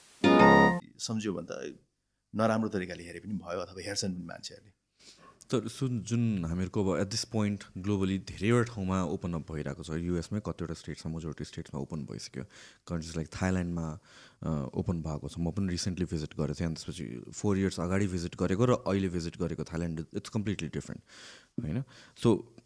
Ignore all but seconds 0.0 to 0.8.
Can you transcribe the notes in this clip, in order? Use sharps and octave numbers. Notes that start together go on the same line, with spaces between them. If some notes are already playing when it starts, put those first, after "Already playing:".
F#2 G#3 B3 F4 A#4 F5
C#2 F3 A#5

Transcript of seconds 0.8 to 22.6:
सम्झ्यो भने त नराम्रो तरिकाले हेरे पनि भयो अथवा हेर्छन् पनि मान्छेहरूले। तर सुन जुन हामीहरूको अब एट दिस पोइन्ट ग्लोबली धेरैवटा ठाउँमा ओपन अप भइरहेको छ युएसमै कतिवटा स्टेट्समा मेजोरिटी स्टेट्समा ओपन भइसक्यो। कन्ट्रिज लाइक थाइल्यान्डमा ओपन भएको छ। म पनि रिसेन्टली भिजिट गरेको थिएँ अनि त्यसपछि फोर इयर्स अगाडि भिजिट गरेको र अहिले भिजिट गरेको थाइल्यान्ड इट्स कम्प्लिटली डिफ्रेन्ट होइन? So